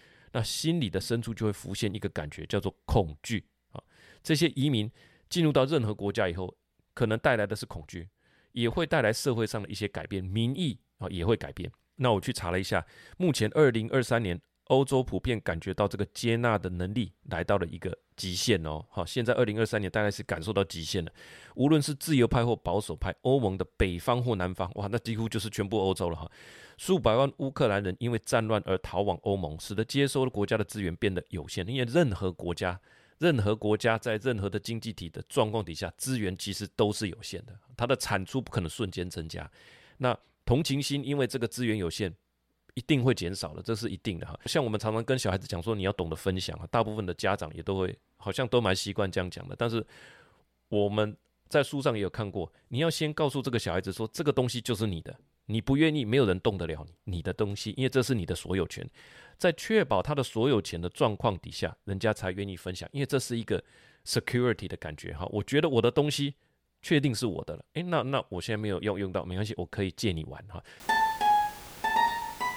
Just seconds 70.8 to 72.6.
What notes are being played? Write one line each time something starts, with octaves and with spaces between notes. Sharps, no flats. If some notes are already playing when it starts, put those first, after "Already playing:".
A5
G#5
A5
A#5
A5
B5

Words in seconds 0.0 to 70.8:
那心里的深处就会浮现一个感觉，叫做恐惧啊。这些移民进入到任何国家以后，可能带来的是恐惧，也会带来社会上的一些改变，民意啊也会改变。那我去查了一下，目前二零二三年。欧洲普遍感觉到这个接纳的能力来到了一个极限哦。好，现在二零二三年大概是感受到极限了。无论是自由派或保守派，欧盟的北方或南方，哇，那几乎就是全部欧洲了哈。数百万乌克兰人因为战乱而逃往欧盟，使得接收的国家的资源变得有限。因为任何国家，任何国家在任何的经济体的状况底下，资源其实都是有限的，它的产出不可能瞬间增加。那同情心因为这个资源有限。一定会减少的，这是一定的哈。像我们常常跟小孩子讲说，你要懂得分享啊。大部分的家长也都会，好像都蛮习惯这样讲的。但是我们在书上也有看过，你要先告诉这个小孩子说，这个东西就是你的，你不愿意，没有人动得了你你的东西，因为这是你的所有权。在确保他的所有权的状况底下，人家才愿意分享，因为这是一个 security 的感觉哈。我觉得我的东西。确定是我的了，诶，那那我现在没有用用到，没关系，我可以借你玩哈。